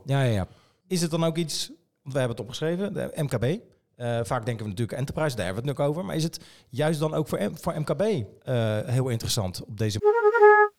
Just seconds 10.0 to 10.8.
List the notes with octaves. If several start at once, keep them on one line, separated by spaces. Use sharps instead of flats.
G#4
A#4
G#4
A#4
G#4